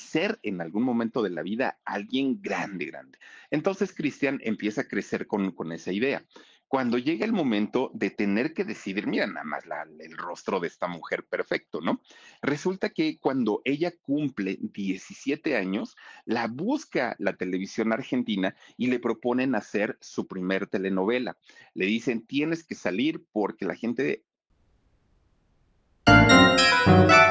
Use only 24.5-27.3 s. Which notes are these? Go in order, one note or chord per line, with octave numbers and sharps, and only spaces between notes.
A1 A2 A#3 D4 F5 F#6
F#2 C4 F5 F6 A#6
E6 G6 G#6 A#6 D7 D#7
B4
G2 D#3 F#3
E5 F#5 A5 D6